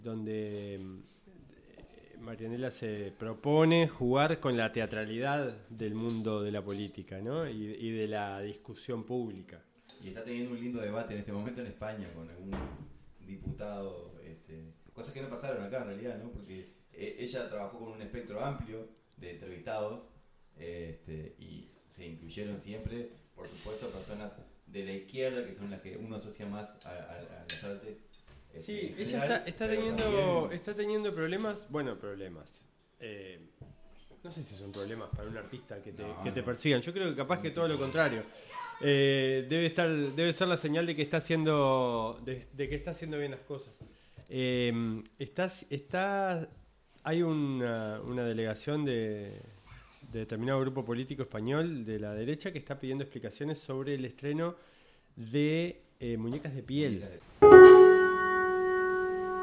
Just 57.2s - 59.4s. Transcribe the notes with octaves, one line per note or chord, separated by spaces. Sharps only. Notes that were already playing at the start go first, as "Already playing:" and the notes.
G#4
F#4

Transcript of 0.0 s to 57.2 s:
donde Marianela se propone jugar con la teatralidad del mundo de la política ¿no? y, de la discusión pública. Y está teniendo un lindo debate en este momento en España con algún diputado, este, cosas que no pasaron acá en realidad, ¿no? porque eh, ella trabajó con un espectro amplio de entrevistados este, y se incluyeron siempre, por supuesto, personas de la izquierda, que son las que uno asocia más a las artes Sí, ella está, teniendo, está teniendo problemas, bueno, problemas. Eh, no sé si son problemas para un artista que te, que te persigan. Yo creo que capaz que todo lo contrario. Eh, debe estar, debe ser la señal de que está haciendo, de, que está haciendo bien las cosas. Eh, está, hay una, una delegación de, de determinado grupo político español de la derecha que está pidiendo explicaciones sobre el estreno de eh, muñecas de piel,